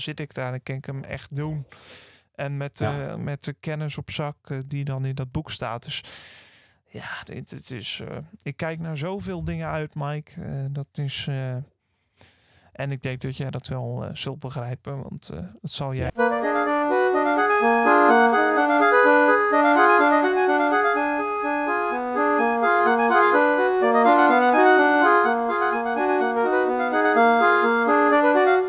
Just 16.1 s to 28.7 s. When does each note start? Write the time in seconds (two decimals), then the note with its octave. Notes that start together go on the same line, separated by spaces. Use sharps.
16.18 A#3 B4
16.31 D5
16.42 D4 G#4 D#5
16.55 F5
16.65 D4 D5
16.90 F#4 B4
17.13 D4 D#5
17.25 F5
17.37 G#4 F#5
17.49 G#5
17.62 A#3
17.85 D4 F4 G#4
18.09 A#3 F#5
18.32 D#4 G#4 F#5
18.56 D4 F#5
18.69 F5
18.81 G#4 F5
18.92 B4
19.05 D4
19.28 G#4
19.52 D4 D#5
19.64 F5
19.76 F4 G#4 F#5
19.88 G#5
19.99 D4 F5
20.11 D#5
20.23 F#4 F#5
20.36 G#5
20.48 D4 F#5
20.59 F5
20.72 G#4 F#5
20.84 F5
20.95 D4 G#5
21.19 G#4
21.43 D4
21.67 F4 G#4
21.91 B3
22.15 D4 G#4
22.38 A#3 G#5
22.62 F4 G#4 F5
22.86 A#3 F#5
22.98 G#5
23.10 F4 F#5
23.14 G#4
23.21 F5
23.33 D4 B4
23.58 F#4
23.82 A#3 D5
23.94 D#5
24.05 D4 F4 F5
24.18 F#5
24.29 B3 F5
24.41 F#5
24.53 D#4 F#4 G#5
24.65 F#5
24.77 D4
25.01 F4 G#4
25.24 A#3 F#5
25.48 F4 G#4 F5
25.61 F#5
25.72 A#3 G#5
25.85 F#5
25.96 D4 F#4 G#5
26.09 G#5
26.20 A#3 F#5
26.36 A#4
26.44 D#4 F#4
26.52 B4
26.68 B3
26.79 F5
26.91 D#4 G#4 F#5
27.04 F#5
27.16 A#3 F5
27.40 F4 G#4
27.63 A#3
27.87 D4 G#4
28.11 D4 D5
28.23 B4
28.35 F#4 D5
28.46 F5